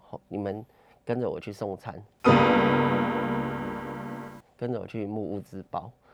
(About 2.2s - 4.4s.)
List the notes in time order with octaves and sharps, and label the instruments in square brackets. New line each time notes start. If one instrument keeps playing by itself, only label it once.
[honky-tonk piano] C#2 G2 A#3 B3 D#6 D#7